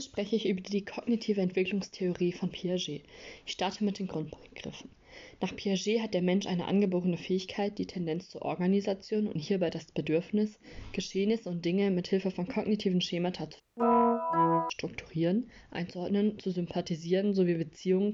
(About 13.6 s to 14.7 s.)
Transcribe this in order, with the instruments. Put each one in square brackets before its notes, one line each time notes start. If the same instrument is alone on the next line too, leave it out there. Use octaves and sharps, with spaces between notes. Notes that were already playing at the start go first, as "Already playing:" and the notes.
[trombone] A#3 [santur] B3 E5
[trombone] E3 [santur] E4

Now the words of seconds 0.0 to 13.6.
spreche ich über die kognitive Entwicklungstheorie von Piaget. Ich starte mit den Grundbegriffen. Nach Piaget hat der Mensch eine angeborene Fähigkeit, die Tendenz zur Organisation und hierbei das Bedürfnis, Geschehnisse und Dinge mit Hilfe von kognitiven Schemata zu